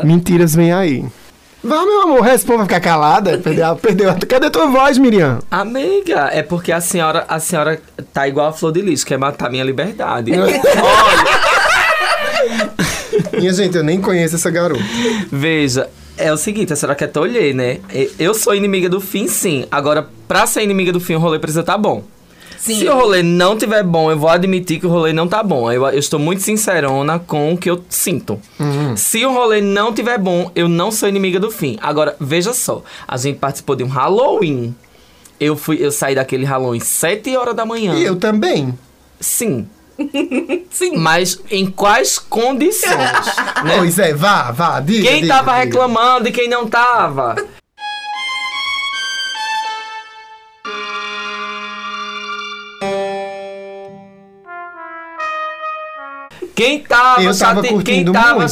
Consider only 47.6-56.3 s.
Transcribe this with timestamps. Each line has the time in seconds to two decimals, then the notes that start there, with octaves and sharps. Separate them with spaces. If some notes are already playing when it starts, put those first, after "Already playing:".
47.79 G#5
48.16 C6
48.54 C#6
48.94 G6
49.37 A5
49.67 A4
50.65 G#3 D6 F6
52.82 G3
54.47 F4
54.75 E4
55.18 D#5
55.62 D#5
55.98 C#4